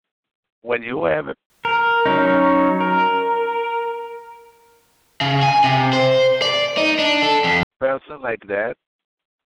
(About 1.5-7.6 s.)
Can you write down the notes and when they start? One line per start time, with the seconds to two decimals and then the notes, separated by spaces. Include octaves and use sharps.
1.65 A#4
2.06 F#3 C#4 D#4
2.80 A#4
5.21 C#3
5.43 G#5
5.64 C3
5.93 C5
6.42 D5
6.77 D#4
6.99 D4
7.22 A4
7.44 F2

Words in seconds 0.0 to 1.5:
when you have a